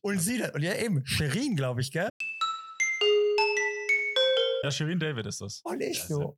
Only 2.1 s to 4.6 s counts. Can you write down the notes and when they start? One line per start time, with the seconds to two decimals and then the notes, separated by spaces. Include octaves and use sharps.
2.20 E7
2.41 E6
2.80 C7
3.01 G#4
3.38 A5
3.57 B6
3.89 C#7
4.16 C5
4.37 A#4